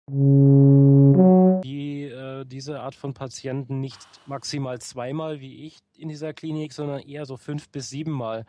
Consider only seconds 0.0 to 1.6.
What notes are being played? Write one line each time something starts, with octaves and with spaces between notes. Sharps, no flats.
C#3
F#3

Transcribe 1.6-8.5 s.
die äh, diese Art von Patienten nicht maximal zweimal wie ich in dieser Klinik, sondern eher so fünf bis siebenmal,